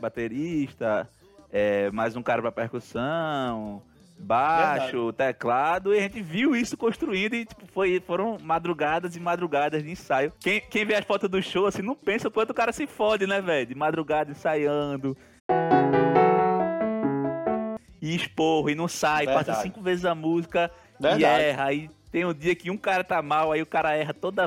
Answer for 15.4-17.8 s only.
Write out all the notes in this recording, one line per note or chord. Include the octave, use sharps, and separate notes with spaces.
E3 F#4
C#3 F#4
E3 G4
F#3 F#4 A4
F#3
E4
A3
C#3
E4
A3 F#4 A4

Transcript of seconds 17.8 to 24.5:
e esporro, e não sai, Verdade. passa cinco vezes a música e Verdade. erra, aí tem um dia que um cara tá mal, aí o cara erra toda